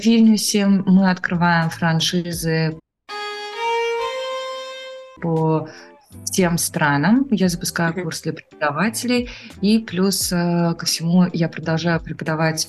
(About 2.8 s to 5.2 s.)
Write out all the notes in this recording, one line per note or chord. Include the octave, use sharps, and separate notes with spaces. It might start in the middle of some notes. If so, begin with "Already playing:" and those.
G#4
A#4
C5